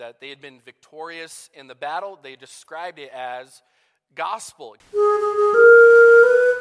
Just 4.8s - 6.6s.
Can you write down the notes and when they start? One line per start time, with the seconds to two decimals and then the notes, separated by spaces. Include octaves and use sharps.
4.94 G#4
5.20 G#4
5.37 G#4
5.54 A#4
6.23 B4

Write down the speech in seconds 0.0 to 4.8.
that they had been victorious in the battle, they described it as gospel,